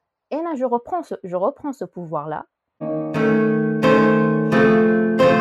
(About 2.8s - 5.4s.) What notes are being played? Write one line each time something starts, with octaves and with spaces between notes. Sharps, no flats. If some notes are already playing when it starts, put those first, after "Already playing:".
Already playing: D#3 A#3 C#4 D#4
D#3 A3 C#4
D#3 A3 C#4 C5
C#3 F3 A3 C4
C#3 F3 A3 C4 C5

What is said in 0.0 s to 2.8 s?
أنا je reprends ce, je reprends ce pouvoir là